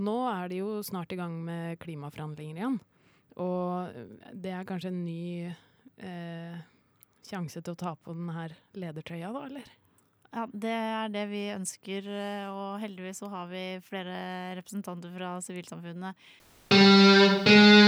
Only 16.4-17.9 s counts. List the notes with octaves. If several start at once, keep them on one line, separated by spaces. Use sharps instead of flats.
G3
G#3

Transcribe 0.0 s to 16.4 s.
nå er de jo snart i gang med klimaforhandlinger igjen. Og det er kanskje en ny eh, sjanse til å ta på den her ledertrøya, da, eller? Ja, det er det vi ønsker, eh, og heldigvis så har vi flere representanter fra sivilsamfunnet